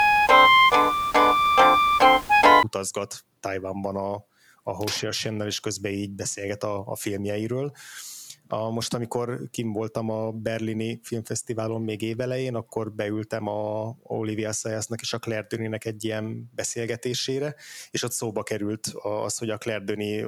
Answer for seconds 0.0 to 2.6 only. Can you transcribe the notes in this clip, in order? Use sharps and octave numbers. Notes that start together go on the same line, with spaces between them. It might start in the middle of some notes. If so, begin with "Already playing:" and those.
Already playing: G#5
D3 G3 C4 C6
D3 G#3 B3 D6
D3 G#3 B3 D6
D3 F3 C4
D3 F3 C4 C6
G#5
D3 G#3 B3 F4 B5